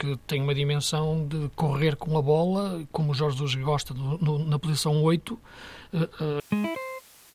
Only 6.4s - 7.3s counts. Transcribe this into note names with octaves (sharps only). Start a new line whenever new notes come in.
G#3
E4
C5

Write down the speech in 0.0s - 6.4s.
que tem uma dimensão de correr com a bola, como o Jorge Jesus gosta, no, no, na posição 8. Uh, ah,